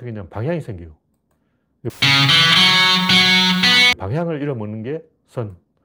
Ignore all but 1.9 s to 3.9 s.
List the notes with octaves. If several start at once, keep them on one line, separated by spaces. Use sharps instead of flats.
C#3
E3
F#3
F#3
B3